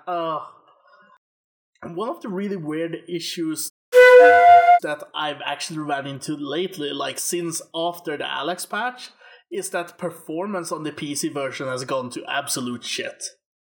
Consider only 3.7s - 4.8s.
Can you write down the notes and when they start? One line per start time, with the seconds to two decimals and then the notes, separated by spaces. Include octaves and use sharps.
3.94 B4
4.19 F5